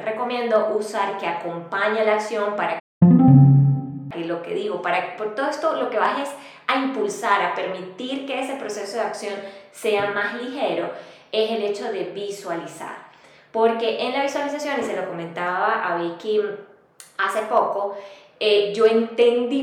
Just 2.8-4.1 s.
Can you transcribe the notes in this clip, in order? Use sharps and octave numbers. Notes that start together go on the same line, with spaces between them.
F3
B3
C4
C#3